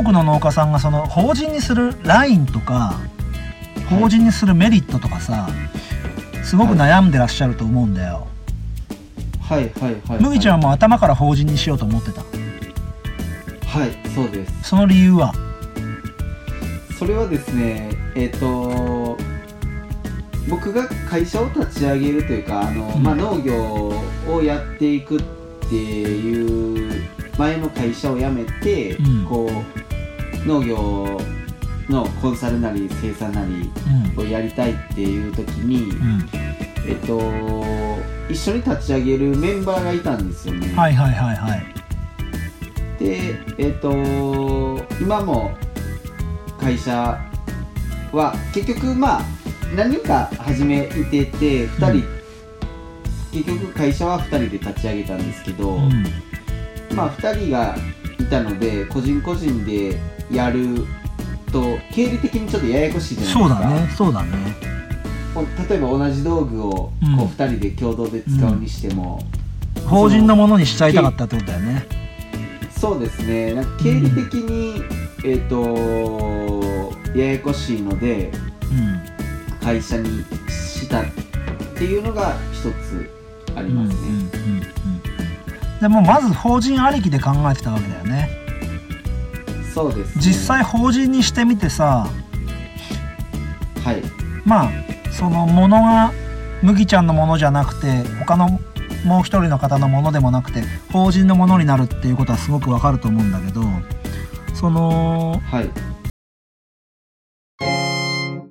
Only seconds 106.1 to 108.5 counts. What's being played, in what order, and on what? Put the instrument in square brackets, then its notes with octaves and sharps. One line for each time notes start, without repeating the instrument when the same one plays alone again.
[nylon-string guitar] C#3 F3 [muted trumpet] C6